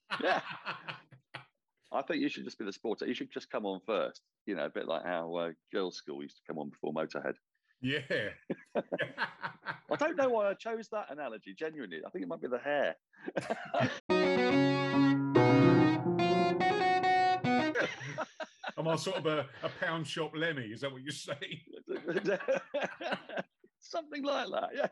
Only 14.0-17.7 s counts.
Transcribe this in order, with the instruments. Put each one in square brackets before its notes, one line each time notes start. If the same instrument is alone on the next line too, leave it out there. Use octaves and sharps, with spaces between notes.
[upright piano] F#3 [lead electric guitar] D#4
[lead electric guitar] C#4
B3
[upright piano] C#3 [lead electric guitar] C#4
[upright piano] C#3
[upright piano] B2 [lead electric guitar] D#4
[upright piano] C#3
F3
D#3
F3
[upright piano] F3 [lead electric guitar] F4
[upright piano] F#3
F3
[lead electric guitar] F#4
G#4
F#4
F#4
B3
D#4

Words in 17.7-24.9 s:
Am I sort of a, a pound shop Lemmy? Is that what you're saying? Something like that.